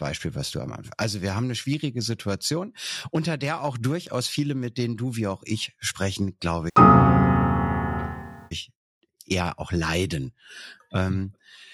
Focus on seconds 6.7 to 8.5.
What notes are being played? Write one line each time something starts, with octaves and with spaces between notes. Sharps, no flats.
D#1 F#2 C3 D#6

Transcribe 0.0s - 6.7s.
Beispiel, was du am Anfang. Also wir haben eine schwierige Situation, unter der auch durchaus viele, mit denen du wie auch ich sprechen, glaube